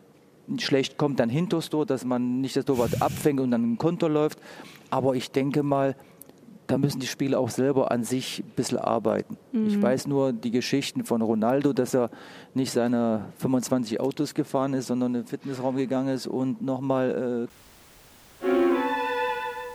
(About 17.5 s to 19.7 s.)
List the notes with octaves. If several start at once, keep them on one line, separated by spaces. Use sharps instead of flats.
C4 C#4 F4 F#4
B4 A5